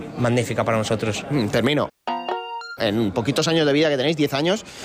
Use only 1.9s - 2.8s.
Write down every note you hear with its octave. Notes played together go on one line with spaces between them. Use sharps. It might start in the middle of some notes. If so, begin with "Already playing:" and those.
F3 B3 A#5
F#4 A#4
F6